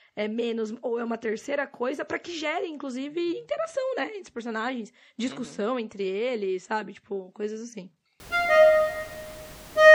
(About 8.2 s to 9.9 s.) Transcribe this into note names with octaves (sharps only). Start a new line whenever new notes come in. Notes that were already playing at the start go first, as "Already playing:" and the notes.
F5
D#5
D#5